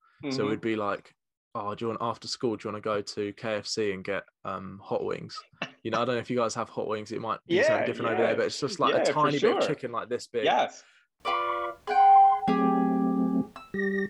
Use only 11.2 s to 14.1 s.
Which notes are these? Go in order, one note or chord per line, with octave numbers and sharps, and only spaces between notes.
F4 B4 D5 B5 C#6
G#4 F#5 G5 C6
F#3 A3 C4 G4 G#4
E6
G3 G4 A#6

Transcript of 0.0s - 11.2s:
Mm-hmm. So we'd be like, oh, do you want after school? Do you want to go to KFC and get um, hot wings? You know, I don't know if you guys have hot wings. It might be yeah, something different yeah. over there, but it's just like yeah, a tiny sure. bit of chicken like this big. Yes.